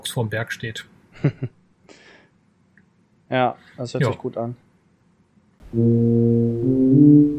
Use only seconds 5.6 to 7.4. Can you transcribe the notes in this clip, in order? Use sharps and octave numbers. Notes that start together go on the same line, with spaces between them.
A#2
C3
D3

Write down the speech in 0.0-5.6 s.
Ochs vorm Berg steht. ja, das hört Ja. sich gut an.